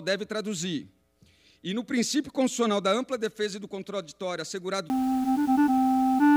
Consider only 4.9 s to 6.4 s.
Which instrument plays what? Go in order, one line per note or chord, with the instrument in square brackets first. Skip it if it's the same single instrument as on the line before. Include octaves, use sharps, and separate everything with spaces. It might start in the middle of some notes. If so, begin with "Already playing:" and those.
Already playing: [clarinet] C4
C4
D4
C4
D4
C4
D4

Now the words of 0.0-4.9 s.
deve traduzir, e no princípio constitucional da ampla defesa e do contraditório, assegurado